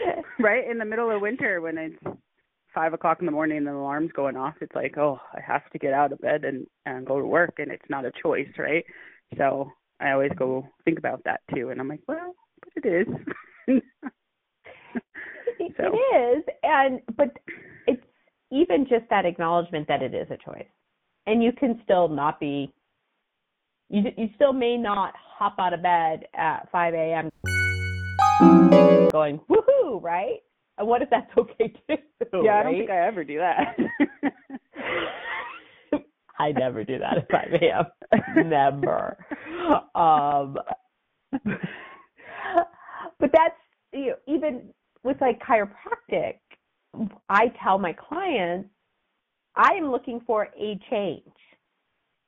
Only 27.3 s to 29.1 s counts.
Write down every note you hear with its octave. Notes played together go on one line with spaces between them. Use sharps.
F#2 F#6 C#7
G5 G#5 D#6
F3 F#3 C4 C#4 E4
G#4 B4 C#5 D5